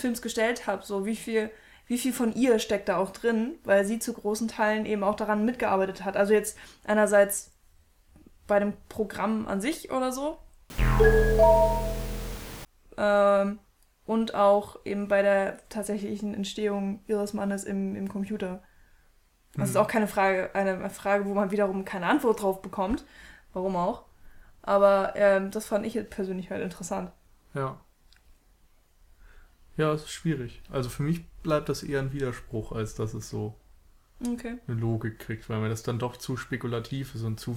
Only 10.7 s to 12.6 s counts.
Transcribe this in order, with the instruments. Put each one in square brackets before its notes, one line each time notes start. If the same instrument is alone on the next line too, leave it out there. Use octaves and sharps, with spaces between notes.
[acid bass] E1
[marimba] A4 G#6
E5 A#5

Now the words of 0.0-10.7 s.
Films gestellt habe. So, wie viel, wie viel von ihr steckt da auch drin, weil sie zu großen Teilen eben auch daran mitgearbeitet hat. Also jetzt einerseits bei dem Programm an sich oder so.